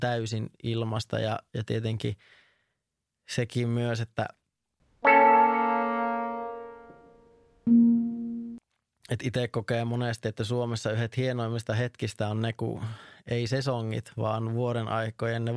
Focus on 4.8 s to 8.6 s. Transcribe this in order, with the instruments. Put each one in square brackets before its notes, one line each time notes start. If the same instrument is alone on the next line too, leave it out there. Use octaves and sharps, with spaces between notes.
[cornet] A#3 [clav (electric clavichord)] C#4 A4
[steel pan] A#3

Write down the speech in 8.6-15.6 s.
että itse kokee monesti, että Suomessa yhdet hienoimmista hetkistä on ne, kun ei sesongit, vaan vuoden aikojen ne